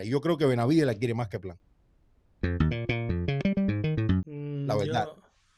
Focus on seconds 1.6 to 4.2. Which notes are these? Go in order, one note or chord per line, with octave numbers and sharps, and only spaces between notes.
F2
D#2
A#2
A#2
F2
C#3
G3
G3
G#2
D#3
A2
F#2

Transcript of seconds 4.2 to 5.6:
Mm, La verdad.